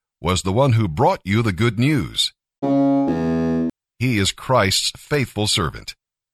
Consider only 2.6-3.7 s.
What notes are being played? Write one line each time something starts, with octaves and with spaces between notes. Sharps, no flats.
C#3
E2